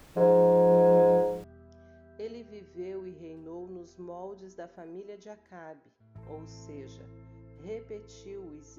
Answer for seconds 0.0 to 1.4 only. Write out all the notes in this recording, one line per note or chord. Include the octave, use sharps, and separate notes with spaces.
G#2 F3